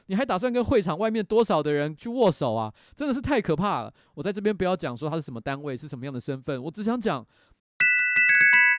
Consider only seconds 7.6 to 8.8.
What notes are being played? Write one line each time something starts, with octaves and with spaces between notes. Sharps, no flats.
F#6 B6 E7
F#6
F#6 B6 E7
G#6 C#7
F#6
G#6 C#7
B5 B6 E7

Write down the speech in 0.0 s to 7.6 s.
你还打算跟会场外面多少的人去握手啊？真的是太可怕了！我在这边不要讲说他是什么单位，是什么样的身份，我只想讲，